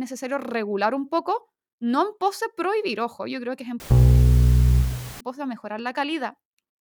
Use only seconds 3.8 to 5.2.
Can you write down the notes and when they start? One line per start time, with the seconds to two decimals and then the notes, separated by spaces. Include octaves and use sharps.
3.91 B1